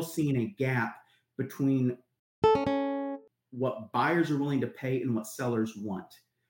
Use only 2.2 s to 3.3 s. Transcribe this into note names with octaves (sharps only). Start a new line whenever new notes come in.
A4
C#4
C#4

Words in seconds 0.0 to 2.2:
seeing a gap between